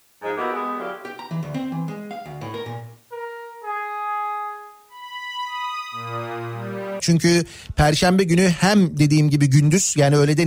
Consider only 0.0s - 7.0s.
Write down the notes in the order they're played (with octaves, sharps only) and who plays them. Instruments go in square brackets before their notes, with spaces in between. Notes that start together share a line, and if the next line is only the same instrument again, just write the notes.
[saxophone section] G#2 F3 G#3
A#3 B3 D#4 E4 F#4 G4
G#3 B3 G4
D3 F#3 E4 F4 G4 G#4
[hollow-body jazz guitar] G4
A#5
E3
D2
C4
E3
G#3
F5
D2
A2
A#4
A#2
[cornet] A#4
G#4
[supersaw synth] B5
D#6
A#2
G3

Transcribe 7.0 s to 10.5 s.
Çünkü perşembe günü hem dediğim gibi gündüz yani öğleden